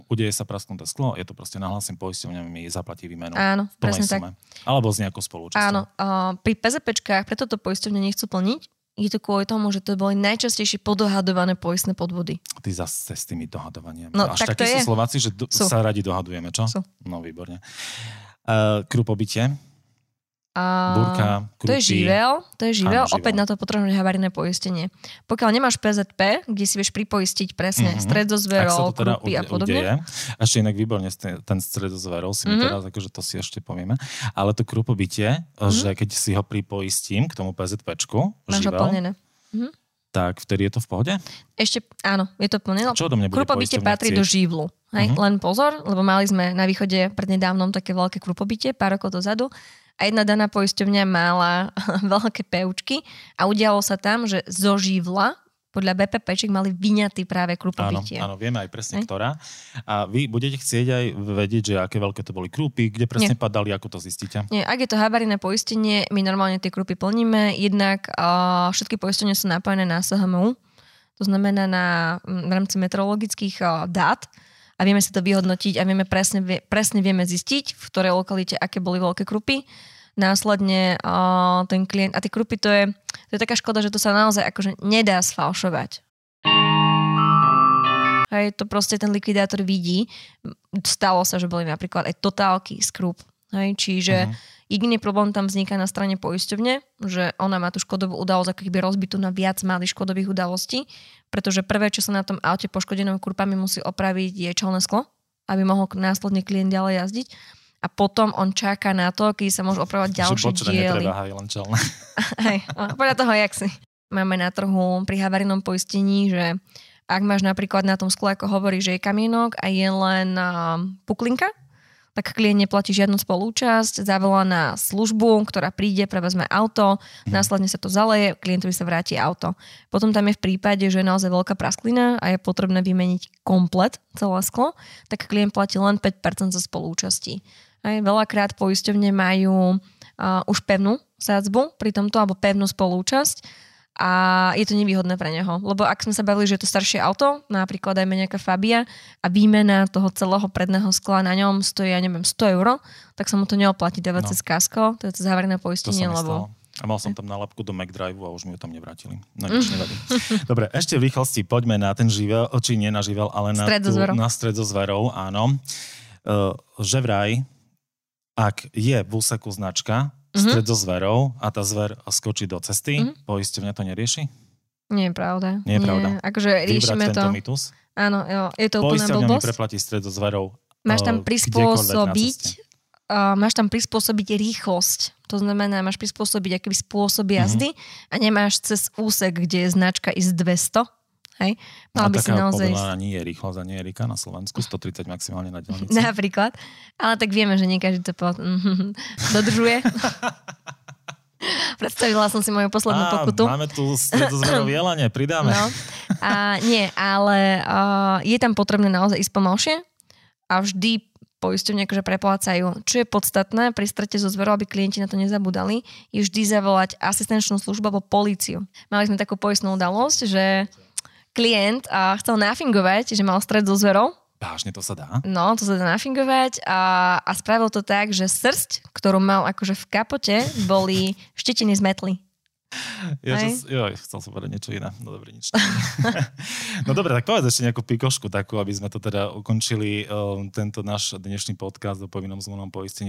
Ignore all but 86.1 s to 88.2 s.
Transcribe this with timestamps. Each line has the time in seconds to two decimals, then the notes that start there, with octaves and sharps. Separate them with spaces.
86.45 D#3 G#3 A#5 C#6
87.16 D6 E6
87.42 C3 D6
87.84 C3 D5 D#7
88.02 D6 A6 C#7